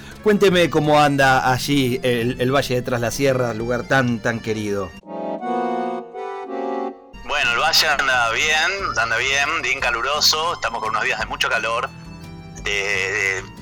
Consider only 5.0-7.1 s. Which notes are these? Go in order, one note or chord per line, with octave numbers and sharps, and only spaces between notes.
F3 G3 A3 C#4 D#4
F3 A#3 B3 F#4 F#5
G4 A4 B4 F#5
A#3 C4 C#4 F#4 G4